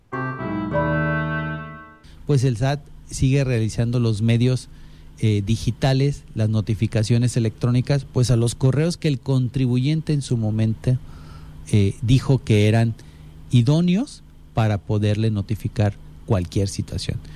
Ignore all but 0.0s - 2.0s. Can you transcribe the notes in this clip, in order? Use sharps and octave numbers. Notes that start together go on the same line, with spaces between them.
C3 F#4 G4 A4 C#6
B1 G#2 E4
D#2 A3 G#4 D5 B5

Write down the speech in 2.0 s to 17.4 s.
pues el SAT sigue realizando los medios eh, digitales, las notificaciones electrónicas, pues a los correos que el contribuyente en su momento eh, dijo que eran idóneos para poderle notificar cualquier situación.